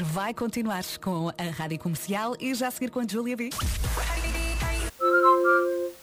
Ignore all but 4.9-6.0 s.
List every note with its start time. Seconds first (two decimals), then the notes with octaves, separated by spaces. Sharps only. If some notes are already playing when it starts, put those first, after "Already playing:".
5.00 F4 C5 E6
5.12 F6
5.23 C6 E6
5.44 D6 F6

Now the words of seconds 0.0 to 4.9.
Vai continuar com a Rádio Comercial e já a seguir com a Julia B.